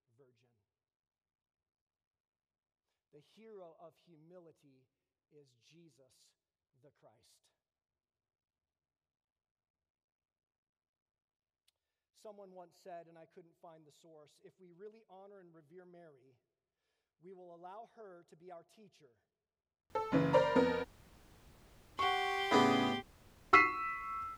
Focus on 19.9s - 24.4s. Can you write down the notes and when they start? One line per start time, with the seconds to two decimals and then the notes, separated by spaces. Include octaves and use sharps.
19.95 A4
20.12 F#1 C#3 E3
20.33 A#4 C5 D5 A#5 B5
20.56 F2 B3 A#4
21.99 G4 F#5 C6 C#6
22.51 A2 C#3 B3 D4 G#4 B5
23.53 C#6 E6 B6 C7 D#7